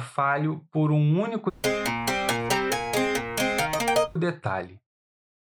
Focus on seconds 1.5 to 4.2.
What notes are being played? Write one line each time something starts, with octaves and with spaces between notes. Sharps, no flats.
G#3 C4
A#2
G3 C4
A#2 G#5
G3 C4 A#5
A#2 G#5
G#3 C4
A#2
G#3 C4
D#3 F5
D#5
A#3
G5
D#5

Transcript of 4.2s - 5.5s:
detalhe.